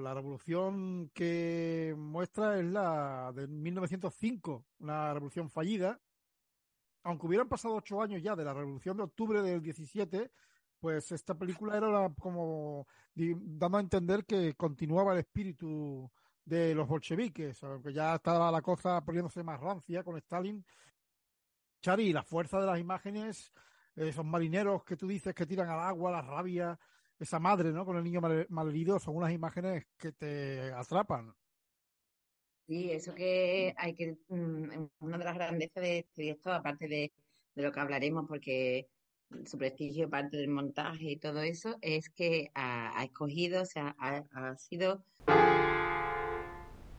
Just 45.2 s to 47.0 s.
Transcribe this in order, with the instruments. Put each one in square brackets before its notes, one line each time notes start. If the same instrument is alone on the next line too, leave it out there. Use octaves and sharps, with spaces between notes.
[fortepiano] D3 F3 G4 G#4